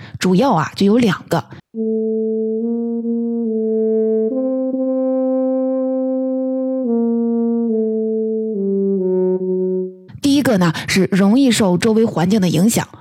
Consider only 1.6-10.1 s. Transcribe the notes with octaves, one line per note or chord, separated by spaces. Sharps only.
A3
A#3
A#3
A3
C4
C4
A#3
A3
G3
F#3
F#3